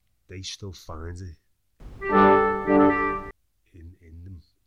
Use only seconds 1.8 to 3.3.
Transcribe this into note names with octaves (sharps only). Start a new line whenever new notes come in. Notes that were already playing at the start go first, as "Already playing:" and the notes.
G4
G2 G3 D4 A4
G2 D3 G3 D4 G4
A4
G4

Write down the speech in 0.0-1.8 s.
they still find it